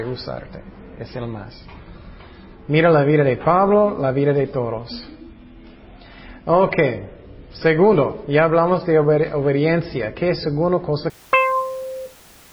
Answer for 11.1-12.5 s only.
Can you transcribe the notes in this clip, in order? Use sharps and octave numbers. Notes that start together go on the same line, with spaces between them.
C5